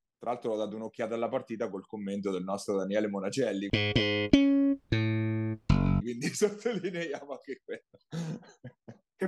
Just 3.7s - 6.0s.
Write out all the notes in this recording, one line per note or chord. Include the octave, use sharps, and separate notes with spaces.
G#2
G#2
C#4
A2
F#1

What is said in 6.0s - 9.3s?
quindi sottolineiamo anche quello. Che